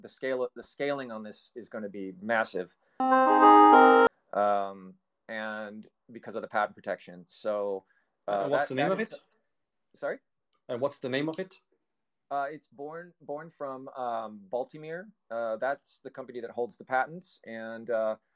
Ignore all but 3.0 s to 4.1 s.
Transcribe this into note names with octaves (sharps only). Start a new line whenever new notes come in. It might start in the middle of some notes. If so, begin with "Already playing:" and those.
Already playing: C4
C5
D#4 G#4
G#4
C4 A#4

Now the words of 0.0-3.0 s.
The scale the scaling on this is going to be massive,